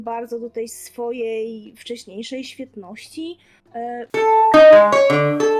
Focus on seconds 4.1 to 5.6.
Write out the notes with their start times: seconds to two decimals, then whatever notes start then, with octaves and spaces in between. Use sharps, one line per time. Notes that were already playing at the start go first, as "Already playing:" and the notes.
4.14 A4
4.54 D#4
4.72 G#3
4.92 C#5
5.10 D3
5.40 A4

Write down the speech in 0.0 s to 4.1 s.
bardzo do tej swojej wcześniejszej świetności. E,